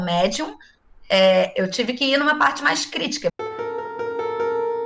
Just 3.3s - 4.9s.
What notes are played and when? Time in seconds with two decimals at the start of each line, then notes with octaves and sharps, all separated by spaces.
3.39 A4
3.59 A#4
3.78 A#4
3.99 A#4
4.19 A4
4.40 A#4